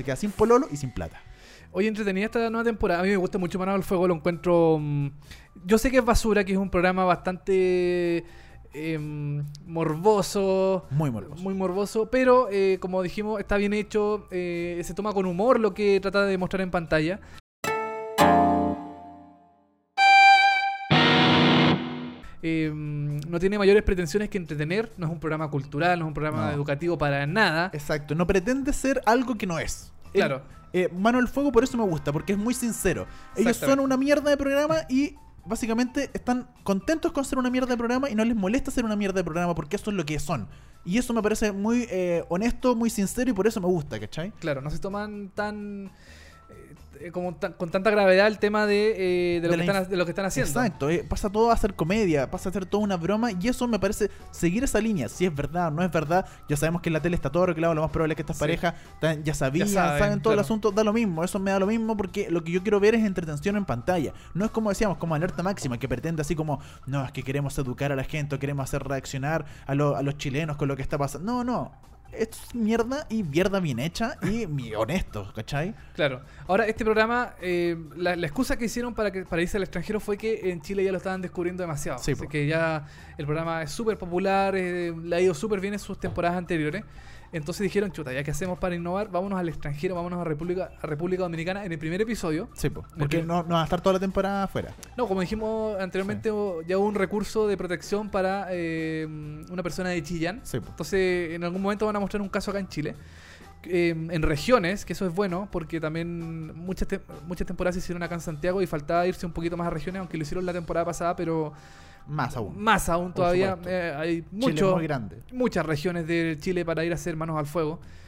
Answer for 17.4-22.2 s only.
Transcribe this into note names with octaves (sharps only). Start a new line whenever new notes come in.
A4 E5
F2 G#3 D4 F4 G#5 B5
G5
D#3 F#3 B3 E4 A#4